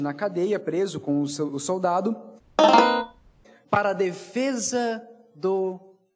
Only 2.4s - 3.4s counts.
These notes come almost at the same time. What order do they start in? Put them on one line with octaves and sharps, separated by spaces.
D#4 A3 C4 A#3 B4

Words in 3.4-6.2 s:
para a defesa do